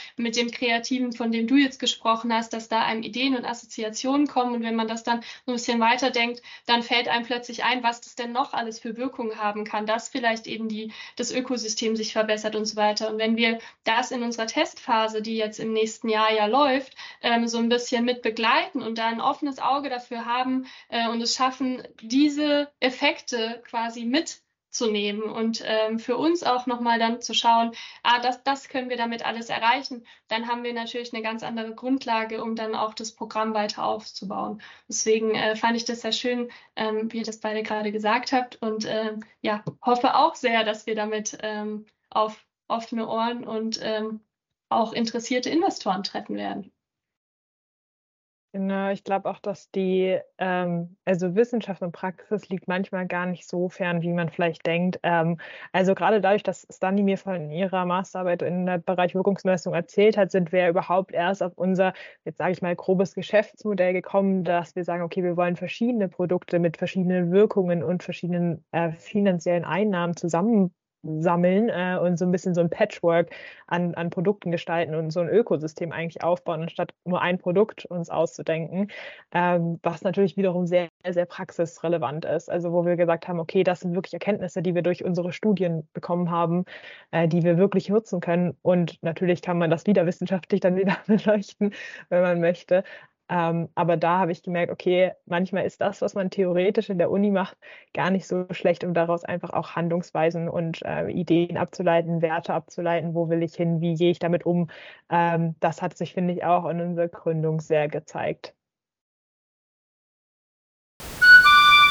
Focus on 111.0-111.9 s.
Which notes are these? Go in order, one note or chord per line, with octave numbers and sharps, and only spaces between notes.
F#6
D6